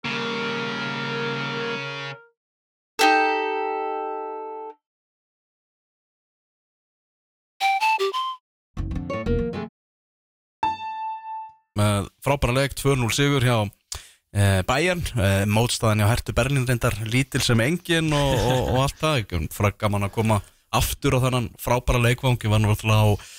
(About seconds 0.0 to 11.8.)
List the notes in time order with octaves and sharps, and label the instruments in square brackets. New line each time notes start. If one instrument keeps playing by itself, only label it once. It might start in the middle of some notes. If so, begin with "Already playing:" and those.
[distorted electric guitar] C#3 [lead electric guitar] G3 A#3 [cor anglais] A#4
[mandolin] D#4 G4 A4
[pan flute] G5
A5
G4
C6
[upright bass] F#1 D#2
F2 D3
[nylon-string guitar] A2 C#5
[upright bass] E1 [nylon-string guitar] A#3
[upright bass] D#3 F3
[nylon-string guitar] C3 G#3 A3
[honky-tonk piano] A5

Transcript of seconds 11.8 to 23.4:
með frábæra leik 2-0 sigur hjá e, Bayern, e, mótstæðan hjá Hertu Berlín reyndar lítil sem engin og, og, og allt það, frá gaman að koma aftur á þennan frábæra leikvangi var náttúrulega á